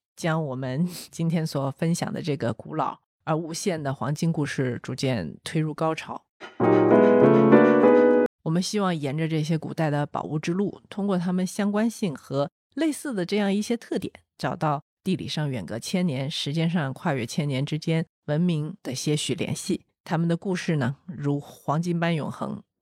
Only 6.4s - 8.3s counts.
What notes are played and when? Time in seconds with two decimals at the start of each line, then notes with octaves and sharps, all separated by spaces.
6.60 A#2 F#3 A#3 D#4 G4
6.91 G#3 B3 E4
7.21 C#3 F3 A3
7.52 A#3 D4 F#4 B4 D5
7.83 B3 D#4 G#4 B4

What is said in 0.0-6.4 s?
将我们今天所分享的这个古老而无限的黄金故事逐渐推入高潮。